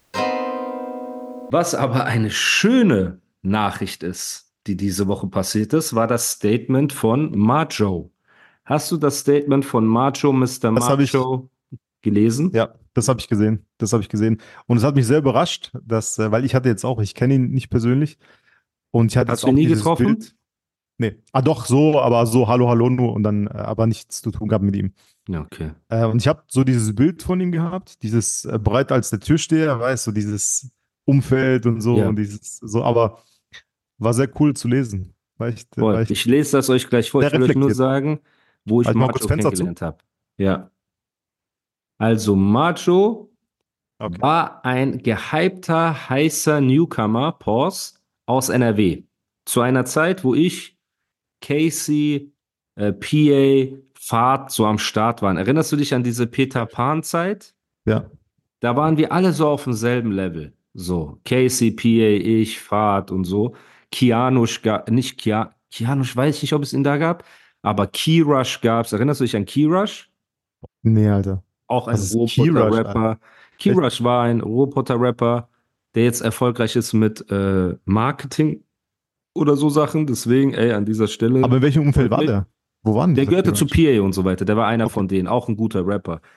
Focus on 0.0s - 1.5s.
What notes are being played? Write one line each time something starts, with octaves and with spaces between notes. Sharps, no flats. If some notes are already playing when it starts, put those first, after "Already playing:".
B3 C4 D#4 A#4 C5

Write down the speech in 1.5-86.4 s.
Was aber eine schöne Nachricht ist, die diese Woche passiert ist, war das Statement von Macho. Hast du das Statement von Macho, Mr. Das Macho, gelesen? Ja, das habe ich gesehen. Das habe ich gesehen. Und es hat mich sehr überrascht, dass, äh, weil ich hatte jetzt auch, ich kenne ihn nicht persönlich. Und ich hatte Hast du ihn auch nie getroffen? Bild. Nee. Ah, doch, so, aber so, hallo, hallo nur und dann, äh, aber nichts zu tun gehabt mit ihm. Ja, okay. Äh, und ich habe so dieses Bild von ihm gehabt, dieses äh, breit als der Türsteher, weißt du, so dieses Umfeld und so Ja. und dieses, so, aber war sehr cool zu lesen. Voll. war echt Ich lese das euch gleich vor. Ich will euch nur sagen, wo ich mal Macho kennengelernt habe. Ja. Also Macho Okay. war ein gehypter, heißer Newcomer, Pause, aus NRW. Zu einer Zeit, wo ich, Casey, äh, PA, Fahrt so am Start waren. Erinnerst du dich an diese Peter Pan-Zeit? Ja. Da waren wir alle so auf demselben Level. So, Casey, PA, ich, Fahrt und so. Kianush, ga- nicht Kia, Kianush, weiß ich nicht, ob es ihn da gab, aber Keyrush gab's. Erinnerst du dich an Keyrush? Nee, Alter. Auch ein Roboter-Rapper. Keyrush war ein Roboter-Rapper, der jetzt erfolgreich ist mit äh, Marketing oder so Sachen. Deswegen, ey, an dieser Stelle. Aber in welchem Umfeld war der? Wo waren der die? gehörte zu PA und so weiter. Der war einer von denen, auch ein guter Rapper.